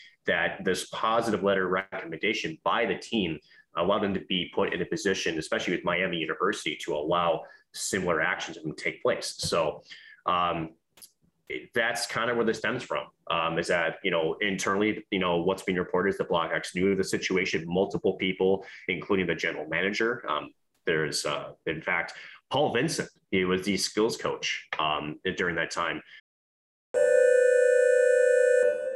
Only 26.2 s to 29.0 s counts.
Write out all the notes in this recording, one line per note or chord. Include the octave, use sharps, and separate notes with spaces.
B4 C5 D5